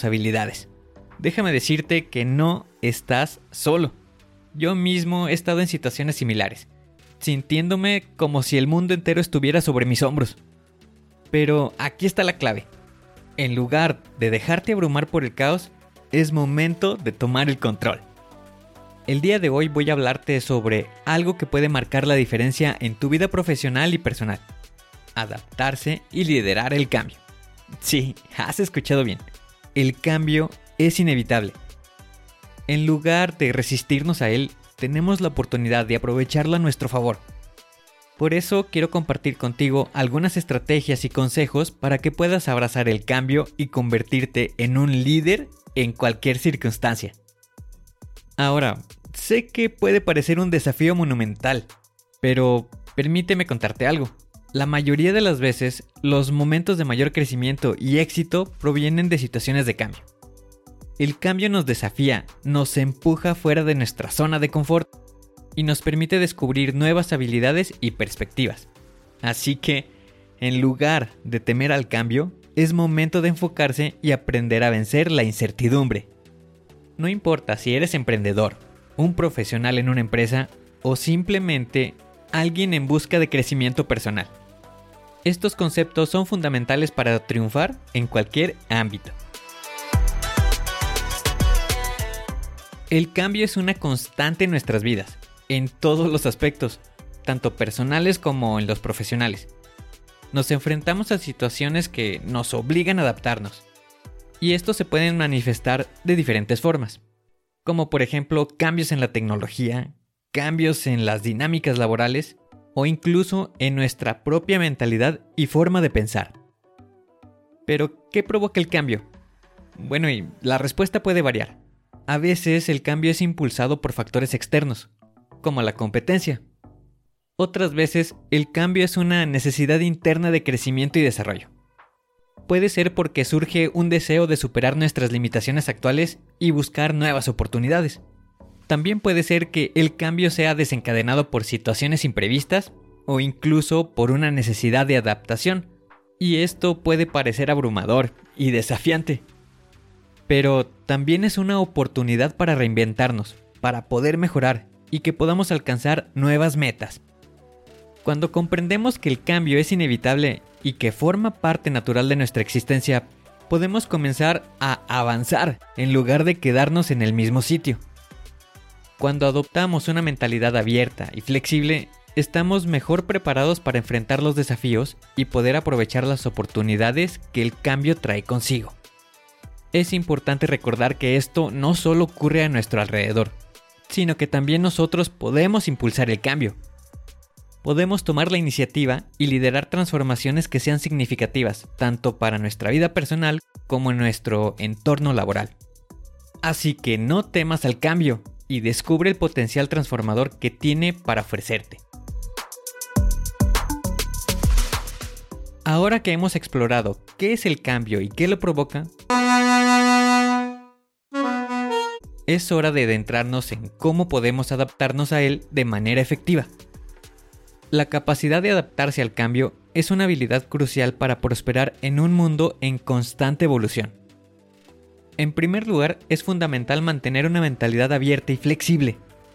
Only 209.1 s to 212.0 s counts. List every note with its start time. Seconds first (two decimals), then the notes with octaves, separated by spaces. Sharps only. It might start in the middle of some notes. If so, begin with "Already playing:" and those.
Already playing: B3
211.13 C#4
211.23 B3
211.46 B3
211.69 A#4